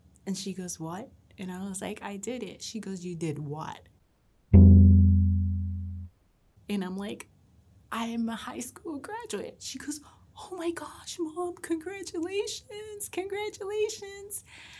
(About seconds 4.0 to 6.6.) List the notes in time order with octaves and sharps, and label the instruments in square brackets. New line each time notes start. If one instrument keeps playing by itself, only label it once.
[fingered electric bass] F2 G3 B3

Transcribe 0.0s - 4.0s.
And she goes, What? And I was like, I did it. She goes, You did what?